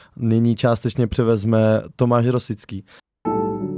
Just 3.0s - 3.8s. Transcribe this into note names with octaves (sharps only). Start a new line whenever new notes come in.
B1 A2 G3 A4
D3 F#3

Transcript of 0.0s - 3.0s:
nyní částečně převezme Tomáš Rosický.